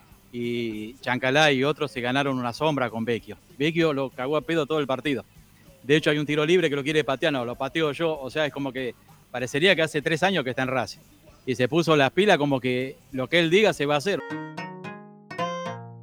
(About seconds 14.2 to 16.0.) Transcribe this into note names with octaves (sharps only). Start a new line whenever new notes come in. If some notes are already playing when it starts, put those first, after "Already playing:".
Already playing: C#4 A#4
D#3 D#4
F#3 F#4
G#3 G#4
F#4
F3 F4 C5
A#2 A#3